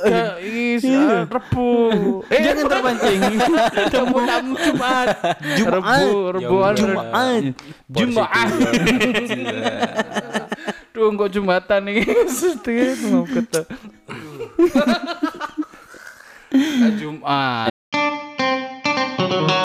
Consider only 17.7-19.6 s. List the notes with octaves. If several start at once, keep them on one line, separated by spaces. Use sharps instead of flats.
D4
C4
D4
C4
F#3
F#3
D#3
F#3